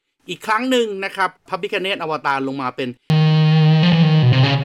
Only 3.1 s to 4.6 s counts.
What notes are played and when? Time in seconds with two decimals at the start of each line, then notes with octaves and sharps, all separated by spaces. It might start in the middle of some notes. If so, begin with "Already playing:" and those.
Already playing: D#3
3.83 F3
3.93 E3
4.03 D#3
4.22 B2
4.33 C3
4.43 C#3